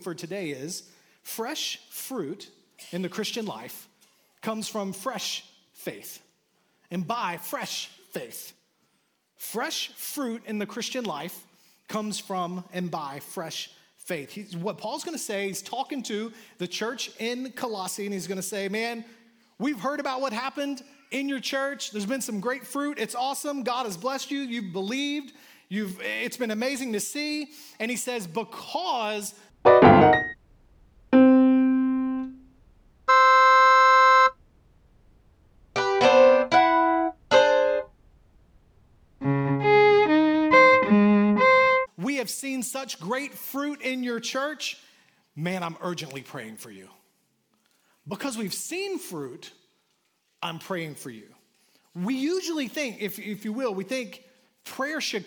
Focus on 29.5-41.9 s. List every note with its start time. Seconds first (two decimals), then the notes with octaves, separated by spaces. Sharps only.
29.65 F#4 B4 D5 D#5
29.82 G#1 D2 G2 B3 F4 G5
30.00 D#4 A#4 F#5
30.13 A#6
31.13 C4
33.09 C5 E6
35.76 G4 B4
36.01 B3 C4 D4 C5
36.52 E4 F#5
37.31 D4 G#4 C5
39.22 C#3
39.62 G#4
40.09 D#4
40.52 C5
40.86 G#3
41.39 C5